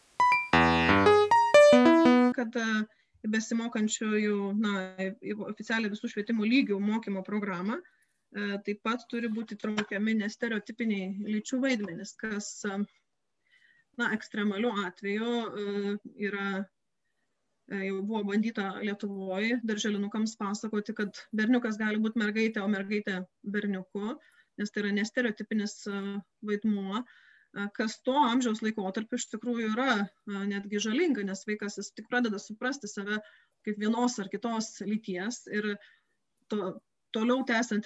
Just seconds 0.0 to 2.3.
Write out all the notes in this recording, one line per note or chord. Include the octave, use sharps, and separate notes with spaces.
B5
D7
E2
G2
G#4
A#5
D5
B3
E4
B3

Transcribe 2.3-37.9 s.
kad besimokančiųjų, na, oficialiai visų švietimo lygių mokymo programą taip pat turi būti traukiami nestereotipiniai lyčių vaidmenys, kas, na, ekstremaliu atveju yra jau buvo bandyta Lietuvoje darželinukams pasakoti, kad berniukas gali būti mergaitė, o mergaitė berniuku, nes tai yra nestereotipinis vaidmuo, kas to amžiaus laikotarpiu iš tikrųjų yra netgi žalinga, nes vaikas jis tik pradeda suprasti save kaip vienos ar kitos lyties ir to, toliau tęsiant